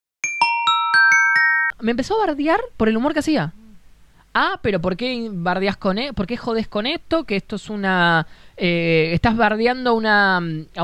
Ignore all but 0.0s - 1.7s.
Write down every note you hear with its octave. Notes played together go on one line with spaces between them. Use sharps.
D7
A#5
E6
G6
C#7
A#6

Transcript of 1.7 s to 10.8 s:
me empezó a bardear por el humor que hacía. Ah, pero ¿por qué bardeas con e ¿Por qué jodes con esto? Que esto es una... eh, estás bardeando a una, a una,